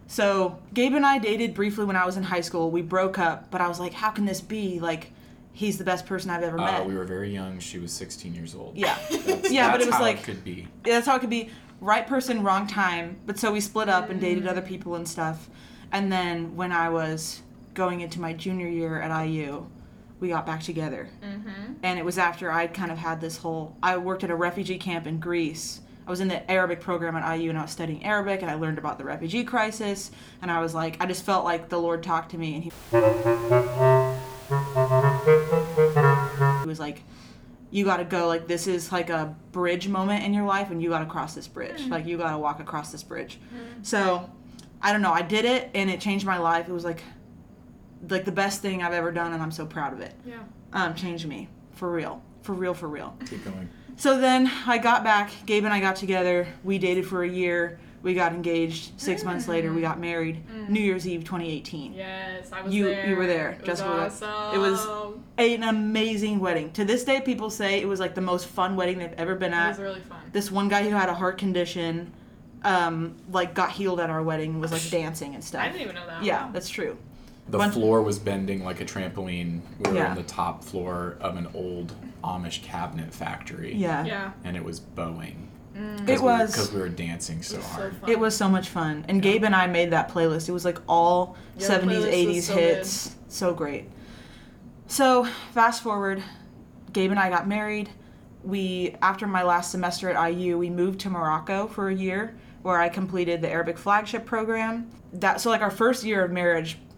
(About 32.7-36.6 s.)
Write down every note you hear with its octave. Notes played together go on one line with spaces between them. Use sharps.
A#2
A2
A#2
B2
C3
C#3
C3
C3
C#3
D#3
E3
D#3
D3
C#3
C#3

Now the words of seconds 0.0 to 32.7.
So Gabe and I dated briefly when I was in high school. We broke up, but I was like, how can this be? Like, he's the best person I've ever Uh, met. we were very young. She was 16 years old. yeah. That's, Yeah, but it was how like- it could be. Yeah, that's how it could be. Right person, wrong time. But so we split up and dated other people and stuff. And then when I was going into my junior year at IU, we got back together. Mm-hmm. And it was after I'd kind of had this whole. I worked at a refugee camp in Greece. I was in the Arabic program at IU and I was studying Arabic and I learned about the refugee crisis. And I was like, I just felt like the Lord talked to me and He